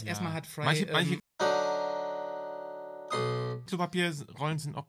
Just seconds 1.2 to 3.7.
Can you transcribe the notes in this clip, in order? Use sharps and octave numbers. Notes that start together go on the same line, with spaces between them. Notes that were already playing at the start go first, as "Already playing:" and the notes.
D3 F#3 D#4
B1 C6 D#6